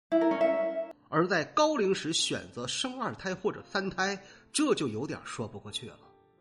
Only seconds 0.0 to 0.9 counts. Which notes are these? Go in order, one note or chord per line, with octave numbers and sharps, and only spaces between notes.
E4
A#4
C#4
E5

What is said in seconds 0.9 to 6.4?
而在高龄时选择生二胎或者三胎，这就有点说不过去了。